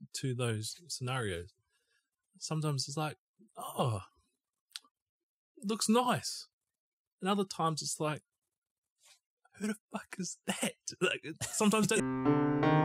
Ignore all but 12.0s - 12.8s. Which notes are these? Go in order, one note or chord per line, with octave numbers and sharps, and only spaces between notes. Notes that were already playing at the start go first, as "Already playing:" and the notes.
Already playing: C3
D3
D#3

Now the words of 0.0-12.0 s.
to those scenarios. Sometimes it's like, oh, looks nice. And other times it's like, who the fuck is that? Like, sometimes don't